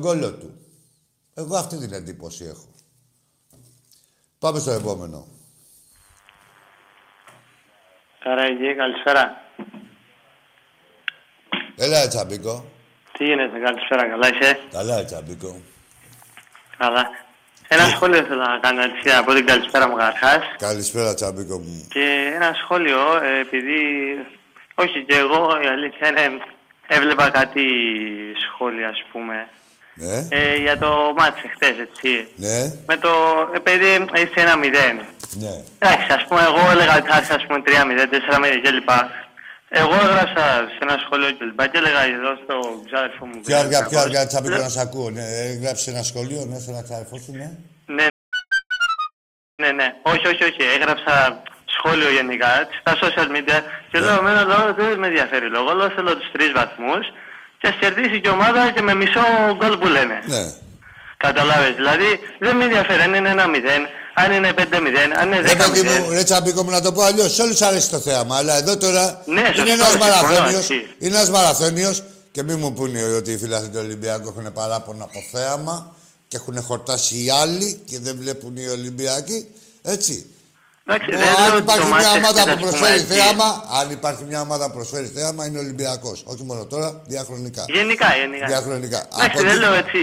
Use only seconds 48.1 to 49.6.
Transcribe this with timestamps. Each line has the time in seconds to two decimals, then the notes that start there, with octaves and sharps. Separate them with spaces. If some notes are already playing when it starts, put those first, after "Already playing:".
48.33 F#6
48.51 G6
48.71 F#6
48.80 F6
48.88 E6
48.98 D#6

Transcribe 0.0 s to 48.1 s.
κόλλο του; Εγώ αυτή την εντύπωση έχω. Πάμε στο επόμενο. Καραγί, καλησπέρα. Έλα, Τσαμπίκο. Τι γίνεται, καλησπέρα, καλά είσαι; Καλά, Τσαμπίκο. Καλά. Ένα σχόλιο θέλω να κάνω έτσι από την καλησπέρα μου καταρχάς. Καλησπέρα, Τσαμπίκο μου. Και ένα σχόλιο, ε, επειδή όχι και εγώ, η αλήθεια είναι, έβλεπα κάτι σχόλια, ας πούμε, Ναι, ε, για το μάτς χτες, έτσι. ναι, Με το, επειδή είσαι ένα μηδέν. ναι. Εντάξει, ας πούμε, εγώ έλεγα ότι θα είσαι, ας πούμε, 3-0, 4-0 κλπ. Εγώ έγραψα σε ένα σχόλιο κλπ. Και έλεγα εδώ στο ξάδερφο μου. Πιο αργά, πιο αργά, Τσαμπίκο, Λέω- να σ' ακούω. Ναι, έγραψε ένα σχολείο, ναι, σε ένα ξαδερφό σου, ναι. Ναι,